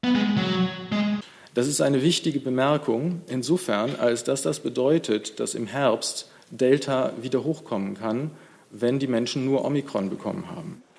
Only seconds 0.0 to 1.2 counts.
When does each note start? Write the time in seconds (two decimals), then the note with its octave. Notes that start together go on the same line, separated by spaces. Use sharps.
0.04 B3
0.15 G#3
0.37 F#3
0.92 G#3